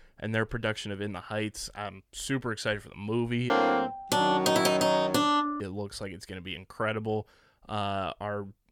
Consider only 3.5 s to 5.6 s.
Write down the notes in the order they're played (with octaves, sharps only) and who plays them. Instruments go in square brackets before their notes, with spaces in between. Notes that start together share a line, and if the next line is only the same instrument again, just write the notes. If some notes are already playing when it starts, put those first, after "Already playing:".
Already playing: [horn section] A2 F#3 A#3 D4 [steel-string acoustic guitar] C4
[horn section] F#2 D#3 F#3 [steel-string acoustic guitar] D4
[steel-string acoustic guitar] D#4
E4
D#4
D#4
D4